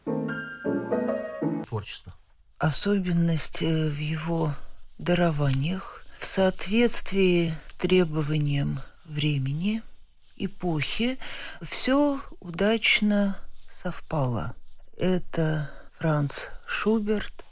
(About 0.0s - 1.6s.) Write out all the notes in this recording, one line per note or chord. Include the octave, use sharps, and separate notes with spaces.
D#3 A3 A#3 C4
F6 G6
A#2 F3 G3 G#3 C#4 D4
G3 A3 B3 G#4 B4 D#5
C#5 D#5
D3 E3 A3 D#4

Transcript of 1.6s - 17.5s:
творчества? Особенность в его дарованиях, в соответствии требованиям времени, эпохи, все удачно совпало. Это Франц Шуберт,